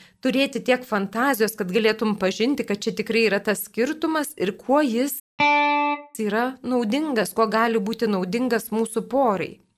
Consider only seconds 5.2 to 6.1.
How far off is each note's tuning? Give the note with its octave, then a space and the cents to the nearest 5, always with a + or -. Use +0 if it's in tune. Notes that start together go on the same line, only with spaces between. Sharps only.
D4 -10